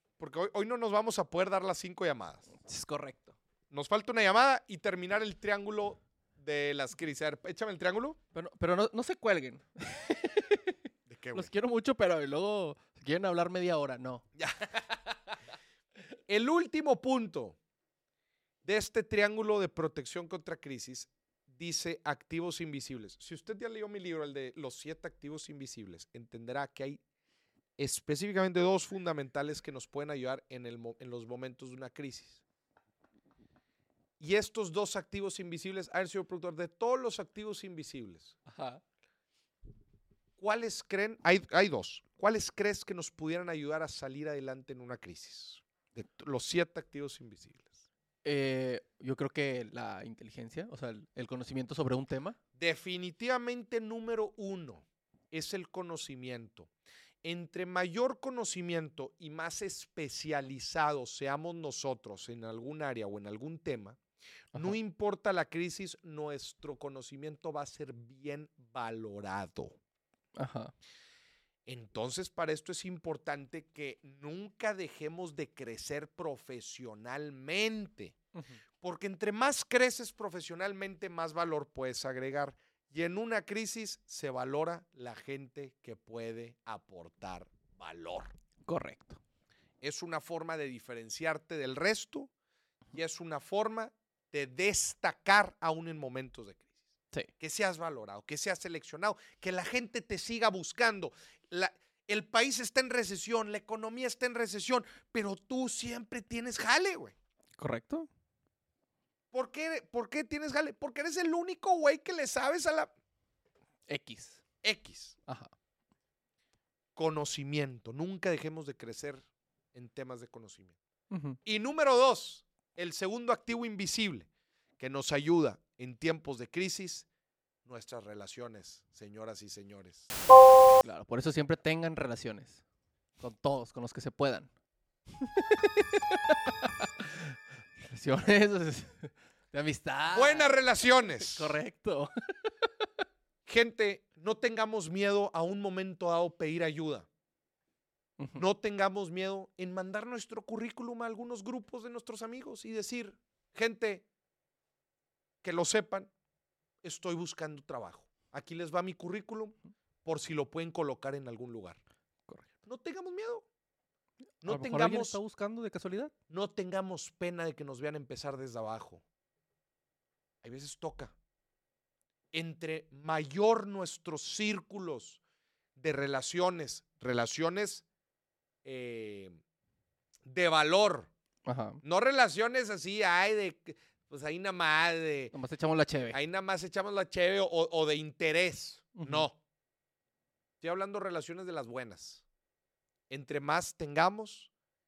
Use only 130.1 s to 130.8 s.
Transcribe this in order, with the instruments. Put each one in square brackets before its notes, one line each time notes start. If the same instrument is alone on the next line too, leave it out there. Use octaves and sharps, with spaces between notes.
[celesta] C5 G5 C6